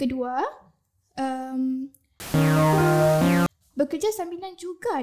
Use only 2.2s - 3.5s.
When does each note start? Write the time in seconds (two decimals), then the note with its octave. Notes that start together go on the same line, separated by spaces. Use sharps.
2.34 D#3 C#4
2.56 D#4
2.73 G4
2.78 F4
3.00 D#4
3.21 F3 C#4